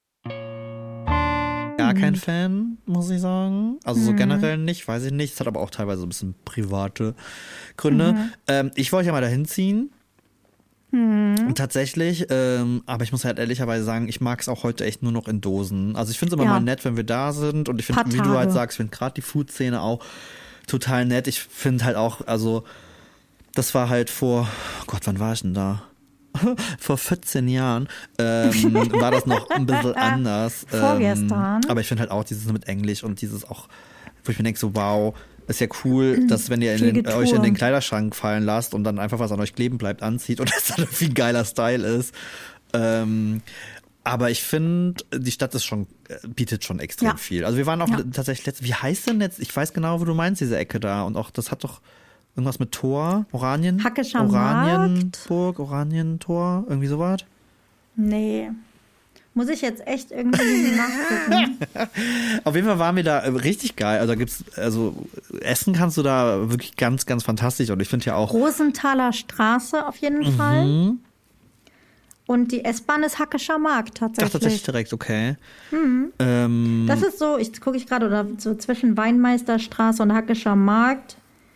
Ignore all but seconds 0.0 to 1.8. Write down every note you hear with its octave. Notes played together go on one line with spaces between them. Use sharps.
A#2 C#5
D#2 D4 A5 C6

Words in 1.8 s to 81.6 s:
gar kein Fan, muss ich sagen. Also Mhm. so generell nicht, weiß ich nicht. Es hat aber auch teilweise so ein bisschen private Gründe. Mhm. Ähm, ich wollte ja mal dahin ziehen. Und tatsächlich, ähm, aber ich muss halt ehrlicherweise sagen, ich mag es auch heute echt nur noch in Dosen. Also ich finde es immer Ja. mal nett, wenn wir da sind. Und ich finde, wie du halt sagst, ich finde gerade die Food-Szene auch total nett. Ich finde halt auch, also das war halt vor, oh Gott, wann war ich denn da? Vor 14 Jahren ähm, war das noch ein bisschen anders. Ähm, Vorgestern. aber ich finde halt auch dieses mit Englisch und dieses auch, wo ich mir denke, so wow, ist ja cool, dass wenn ihr in den, euch in den Kleiderschrank fallen lasst und dann einfach was an euch kleben bleibt, anzieht und das dann irgendwie ein geiler Style ist. Ähm, aber ich finde, die Stadt ist schon, äh, bietet schon extrem Ja. viel. Also wir waren auch Ja. tatsächlich letztens, wie heißt denn jetzt, ich weiß genau, wo du meinst, diese Ecke da. Und auch, das hat doch irgendwas mit Tor, Oranien? Hackischer Oranienburg, Oranientor, irgendwie sowas. Nee. Muss ich jetzt echt irgendwie nachgucken. Auf jeden Fall waren wir da äh, richtig geil. Also da gibt's, also Essen kannst du da wirklich ganz, ganz fantastisch. Und ich finde ja auch, Rosenthaler Straße auf jeden Mhm. Fall. Und die S-Bahn ist Hackischer Markt ach, tatsächlich. tatsächlich direkt, okay. Mhm. Ähm, Das ist so, ich gucke ich gerade, oder so zwischen Weinmeisterstraße und Hackischer Markt.